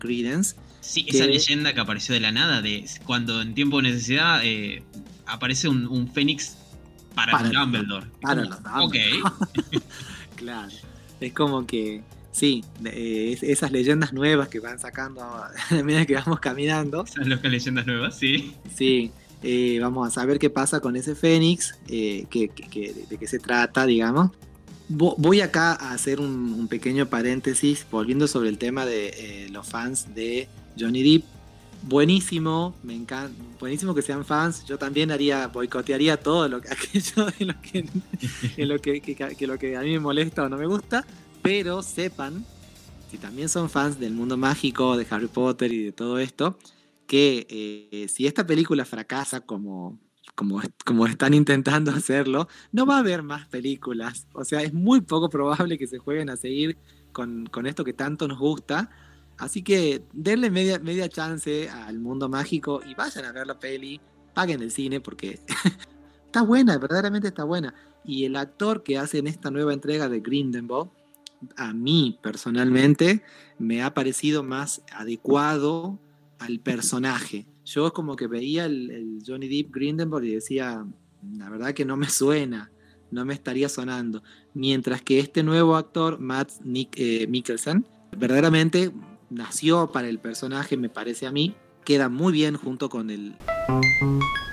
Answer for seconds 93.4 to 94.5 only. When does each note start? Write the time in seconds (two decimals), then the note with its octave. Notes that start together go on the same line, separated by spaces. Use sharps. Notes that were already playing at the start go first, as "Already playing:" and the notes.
93.48 E5
93.69 C3
93.83 C7
94.01 C#3
94.21 C#6
94.35 G#6